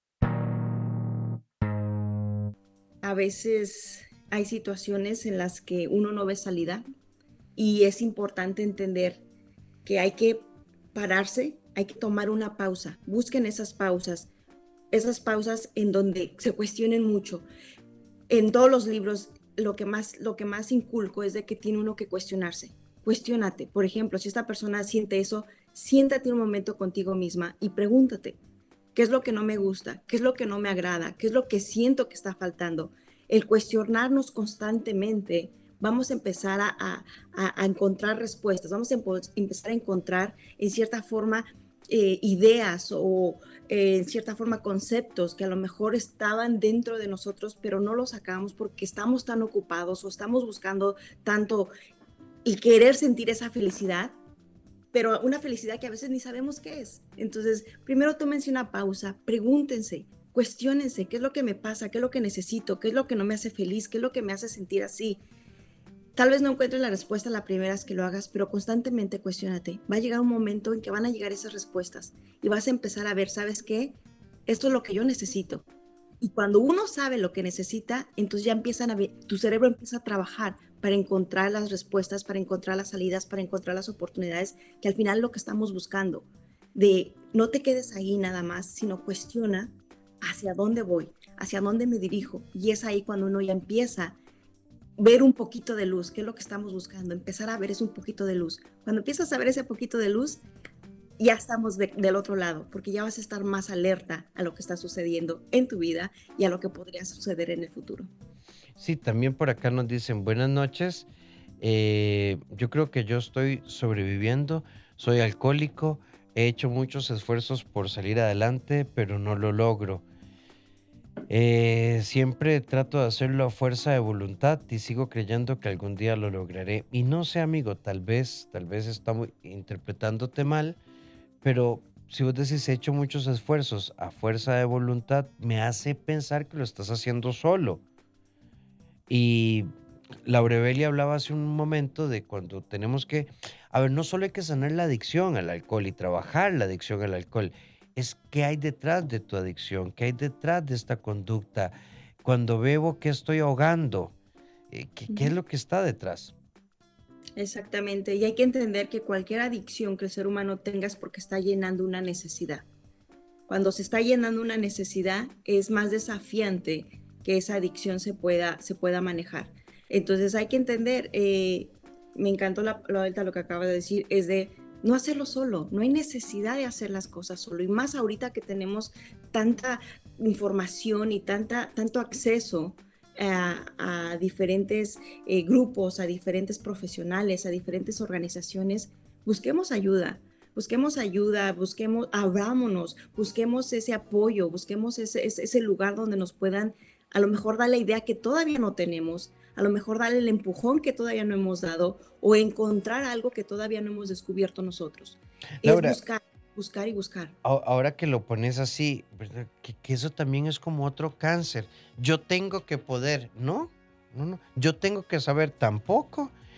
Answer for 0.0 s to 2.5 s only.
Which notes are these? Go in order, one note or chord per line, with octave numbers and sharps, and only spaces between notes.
A#2 D#3 F#3
G#2